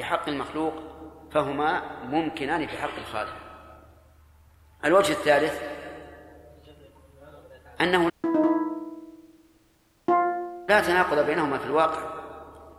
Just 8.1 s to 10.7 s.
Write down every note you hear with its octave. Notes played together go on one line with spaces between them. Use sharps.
E4
D#4
E4
F4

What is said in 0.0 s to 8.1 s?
حق المخلوق فهما ممكنان في حق الخالق. الوجه الثالث أنه